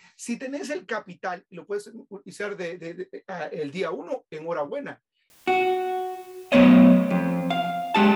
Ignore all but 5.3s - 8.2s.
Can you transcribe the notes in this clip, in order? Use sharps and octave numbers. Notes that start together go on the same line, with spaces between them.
F#4
F#3 A3 B3 C#5 D#5
F2
F5
G#3 G4 A5